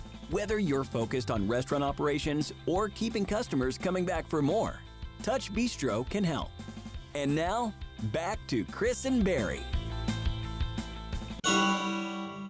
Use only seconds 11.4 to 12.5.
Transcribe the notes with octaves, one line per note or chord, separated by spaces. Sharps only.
G3 E4 C#5 F#5